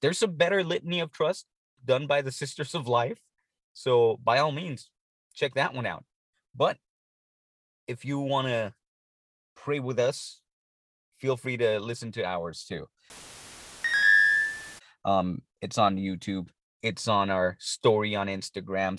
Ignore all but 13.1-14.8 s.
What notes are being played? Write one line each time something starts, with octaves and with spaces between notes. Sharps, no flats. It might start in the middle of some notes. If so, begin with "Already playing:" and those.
A#6
G#6
A6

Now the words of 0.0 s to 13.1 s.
There's a better litany of trust done by the Sisters of Life. So by all means, check that one out. But if you want to pray with us, feel free to listen to ours too.